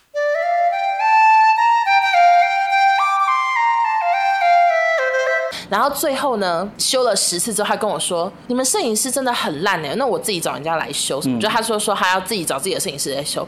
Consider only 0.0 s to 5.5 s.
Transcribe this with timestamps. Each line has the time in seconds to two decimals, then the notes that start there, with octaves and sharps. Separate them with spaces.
0.14 D5
0.35 E5
0.43 F5
0.71 G5
1.00 A5
1.57 A#5
1.86 G5
2.02 G5
2.14 F5
2.42 G5
2.70 G5
2.99 D6
3.20 D6
3.28 C6
3.56 A#5
3.84 A5
4.01 F5
4.13 G5
4.41 F5
4.70 E5
4.98 C5
5.13 C5
5.27 E5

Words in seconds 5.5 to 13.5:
然后最后呢，修了十次之后，他跟我说：“你们摄影师真的很烂哎，那我自己找人家来修什么？”嗯、就他说说他要自己找自己的摄影师来修。